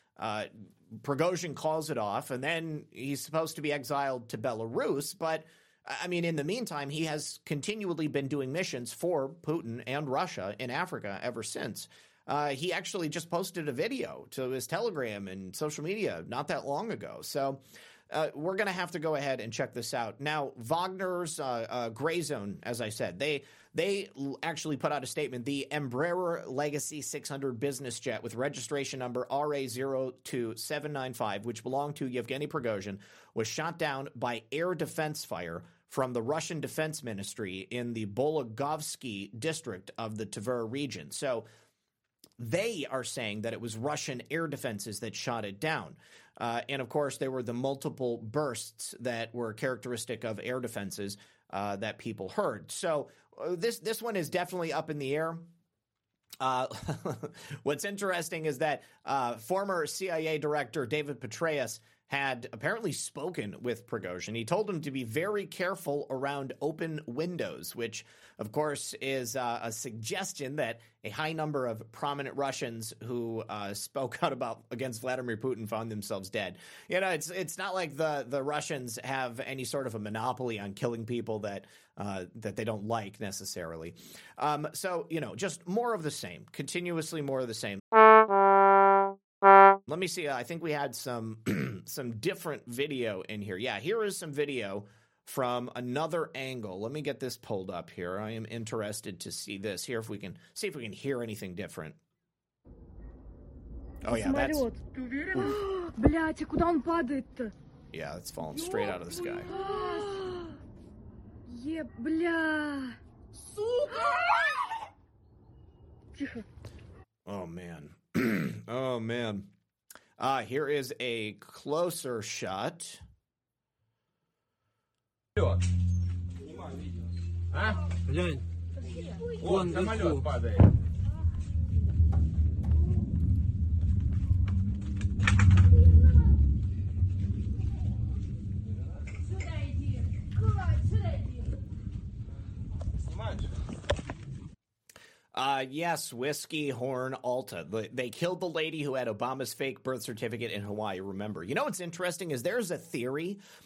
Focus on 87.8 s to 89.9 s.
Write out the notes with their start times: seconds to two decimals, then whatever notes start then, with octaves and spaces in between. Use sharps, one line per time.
87.94 A3
88.31 G3
89.44 G3